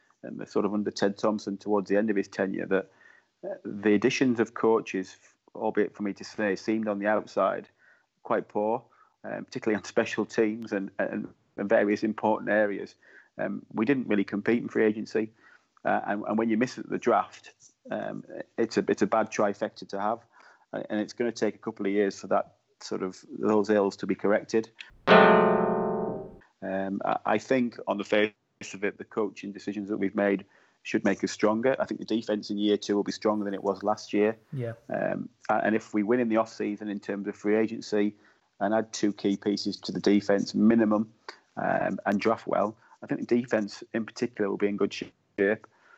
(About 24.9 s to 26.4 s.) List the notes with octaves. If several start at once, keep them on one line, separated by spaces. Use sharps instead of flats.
C3 F3 F#3 G#3 A3 C4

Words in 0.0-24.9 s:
and the sort of under Ted Thompson towards the end of his tenure that uh, the additions of coaches, albeit for me to say, seemed on the outside quite poor, um, particularly on special teams and, and, and various important areas. Um, we didn't really compete in free agency. Uh, and, and, when you miss the draft, um, it's a it's a bad trifecta to have, and it's going to take a couple of years for that sort of those ills to be corrected.